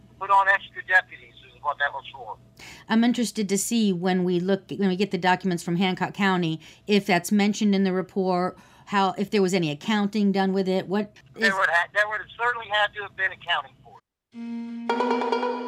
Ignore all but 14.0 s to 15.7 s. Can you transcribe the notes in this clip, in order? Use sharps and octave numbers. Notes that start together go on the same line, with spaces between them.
A#3
B3 A#4
B4
A#4
B4
A#4
B4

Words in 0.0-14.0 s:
put on extra deputies is what that was for. I'm interested to see when we look when we get the documents from Hancock County if that's mentioned in the report, how if there was any accounting done with it. What is, There would ha- there would have certainly had to have been accounting for